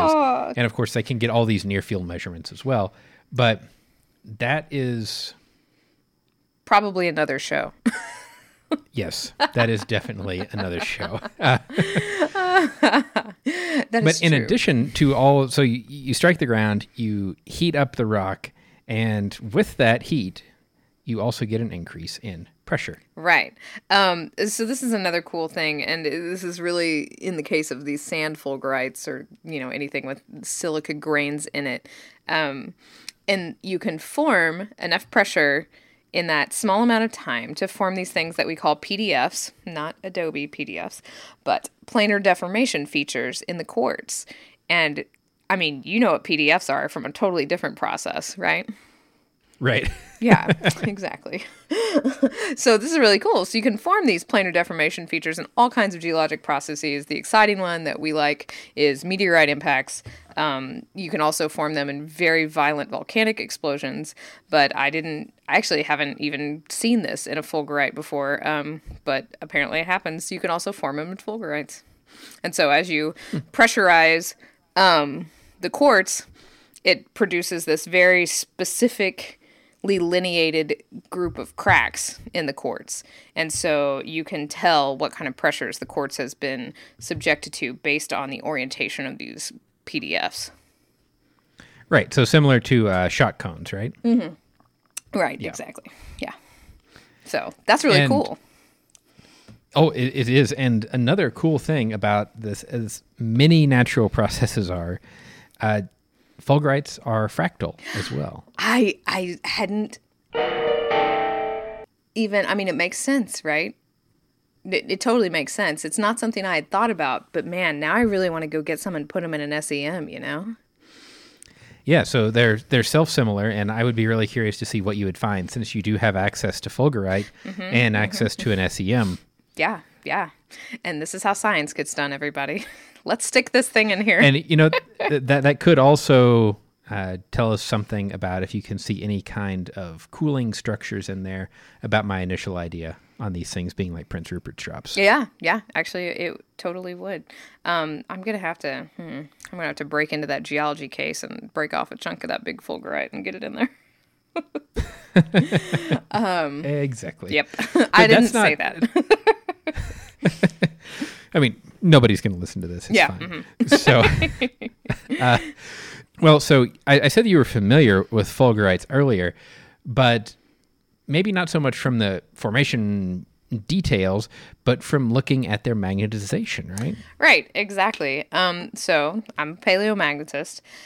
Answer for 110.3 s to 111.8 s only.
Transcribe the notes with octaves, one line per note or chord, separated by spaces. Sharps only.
A#4 B4 D#5 F#5
D5
A4 D#5 E5 G5 A5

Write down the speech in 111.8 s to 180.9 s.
even I mean it makes sense, right? It, it totally makes sense. It's not something I had thought about, but man, now I really want to go get some and put them in an SEM, you know? Yeah, so they're they're self similar, and I would be really curious to see what you would find since you do have access to fulgurite mm-hmm, and mm-hmm. access to an SEM. Yeah, yeah. And this is how science gets done, everybody. Let's stick this thing in here. And you know th- that that could also uh, tell us something about if you can see any kind of cooling structures in there. About my initial idea on these things being like Prince Rupert drops. yeah, yeah. Actually, it totally would. Um, I'm gonna have to. Hmm, I'm gonna have to break into that geology case and break off a chunk of that big fulgurite and get it in there. Exactly. Yep, I didn't not- say that. I mean, nobody's going to listen to this. It's Yeah, mm-hmm. fine. So, uh, well, so I, I said that you were familiar with fulgurites earlier, but maybe not so much from the formation details, but from looking at their magnetization, right? Right, exactly. Um, so I'm a paleomagnetist,